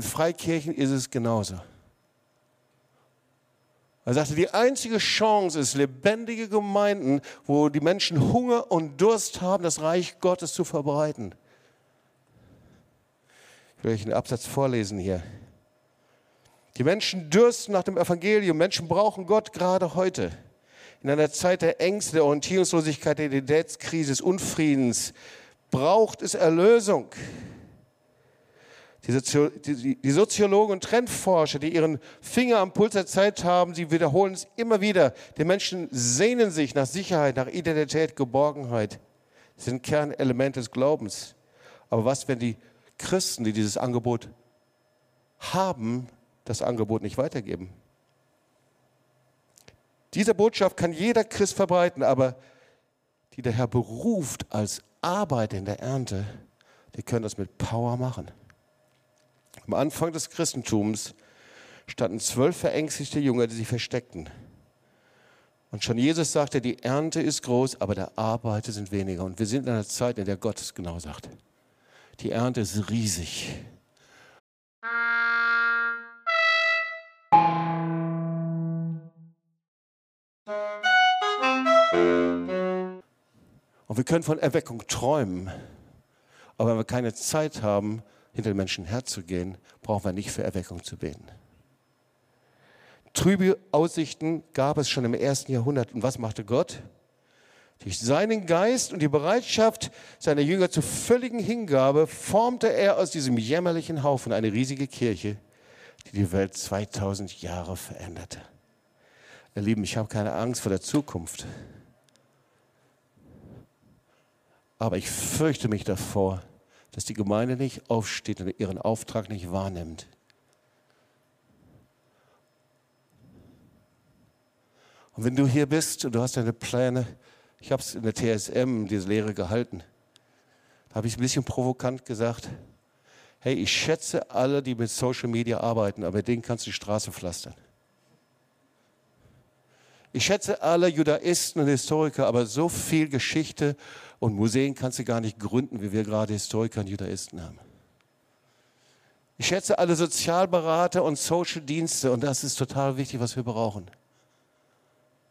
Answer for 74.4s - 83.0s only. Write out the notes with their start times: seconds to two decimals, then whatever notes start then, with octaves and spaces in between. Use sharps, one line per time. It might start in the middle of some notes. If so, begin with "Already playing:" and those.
74.85 A#3
76.28 E5
77.33 E3 C5 G#5
80.48 G#3
80.84 F#5
81.21 G#4
81.40 C4
81.66 E5
81.92 F2
82.48 F#3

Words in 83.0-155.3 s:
Und wir können von Erweckung träumen. Aber wenn wir keine Zeit haben, hinter den Menschen herzugehen, brauchen wir nicht für Erweckung zu beten. Trübe Aussichten gab es schon im ersten Jahrhundert. Und was machte Gott? Durch seinen Geist und die Bereitschaft seiner Jünger zur völligen Hingabe formte er aus diesem jämmerlichen Haufen eine riesige Kirche, die die Welt 2000 Jahre veränderte. Ihr Lieben, ich habe keine Angst vor der Zukunft. Aber ich fürchte mich davor, dass die Gemeinde nicht aufsteht und ihren Auftrag nicht wahrnimmt. Und wenn du hier bist und du hast deine Pläne ich habe es in der TSM, diese Lehre gehalten, da habe ich ein bisschen provokant gesagt, hey, ich schätze alle, die mit Social Media arbeiten, aber denen kannst du die Straße pflastern. Ich schätze alle Judaisten und Historiker, aber so viel Geschichte und Museen kannst du gar nicht gründen, wie wir gerade Historiker und Judaisten haben. Ich schätze alle Sozialberater und Social Dienste und das ist total wichtig, was wir brauchen.